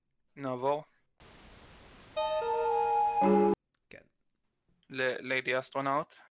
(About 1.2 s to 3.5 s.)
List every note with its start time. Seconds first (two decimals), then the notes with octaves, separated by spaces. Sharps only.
2.17 D#5 A5
2.41 A#4
2.69 G#5
3.22 G3 D4 F4 G#4